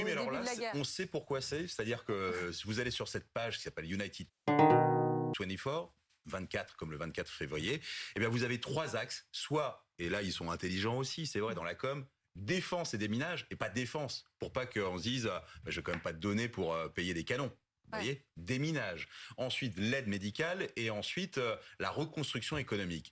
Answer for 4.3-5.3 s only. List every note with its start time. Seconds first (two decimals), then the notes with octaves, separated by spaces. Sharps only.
4.48 D3
4.59 D#3
4.70 B2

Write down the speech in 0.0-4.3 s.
mais début de la guerre. On sait pourquoi c'est, c'est-à-dire que si vous allez sur cette page qui s'appelle United